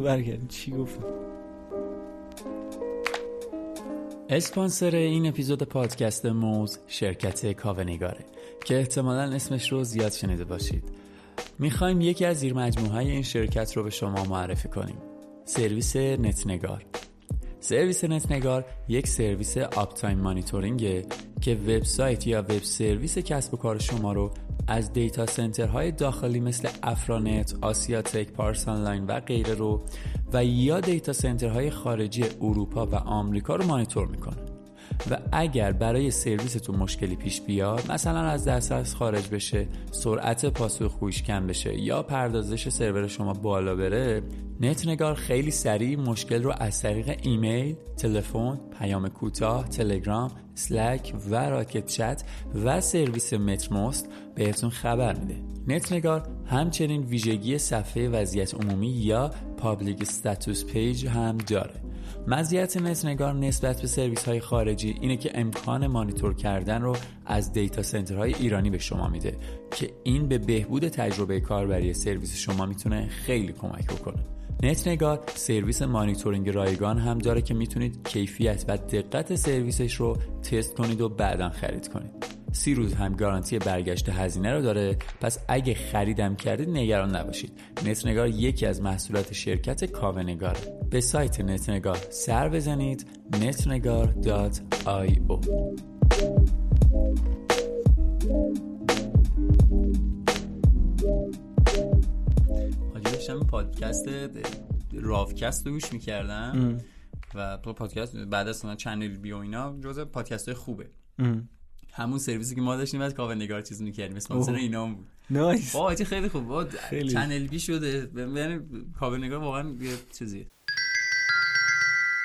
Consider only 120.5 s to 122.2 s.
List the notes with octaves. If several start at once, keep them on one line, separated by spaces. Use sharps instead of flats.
G#6
G6 B6
G#6 C7
G6 B6
F6 G#6
G6
G6 B6
G#6 C7
G6 B6